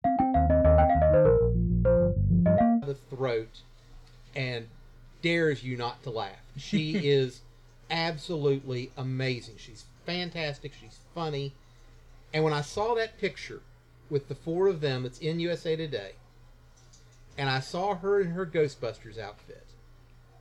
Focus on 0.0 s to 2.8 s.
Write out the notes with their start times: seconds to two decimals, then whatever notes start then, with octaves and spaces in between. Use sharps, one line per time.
0.04 C4 F5
0.19 C4 G5
0.34 D#2 F5
0.49 C4 D#5
0.64 D#2 D#5
0.78 C4 G5
0.90 F5
0.95 D#2
1.02 D#5
1.10 D#3 C5
1.24 A#1 A#4
1.40 A#1
1.55 F3
1.70 A#1
1.85 F3 C5
2.00 G1
2.16 G1
2.30 F3
2.46 G2 D#5
2.58 A#3 F5